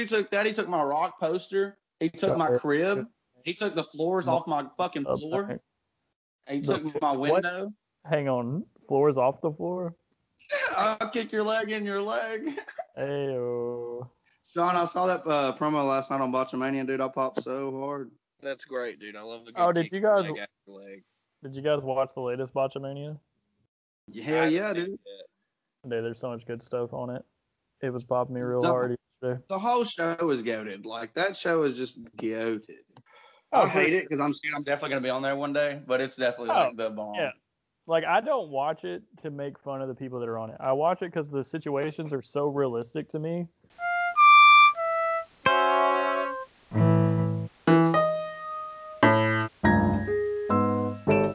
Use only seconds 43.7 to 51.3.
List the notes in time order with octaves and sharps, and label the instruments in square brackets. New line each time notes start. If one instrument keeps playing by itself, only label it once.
[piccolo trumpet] F5
D6
E5
[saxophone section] C#4 [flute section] F#4 E5 E6 [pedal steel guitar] C5
[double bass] A2 E3
[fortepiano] E3
D#5
A2
[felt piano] F1 C#2 G2 A#5 G#6 A#6
G#4
G#2 B3 C6 E6
G#1 G4 A4 C#5 D7 E7